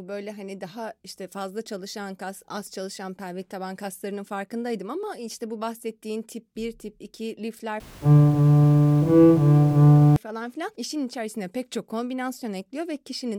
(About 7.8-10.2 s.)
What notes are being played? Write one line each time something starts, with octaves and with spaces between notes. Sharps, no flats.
D3
D3
E3
D3
D3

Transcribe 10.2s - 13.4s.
falan filan işin içerisine pek çok kombinasyon ekliyor ve kişinin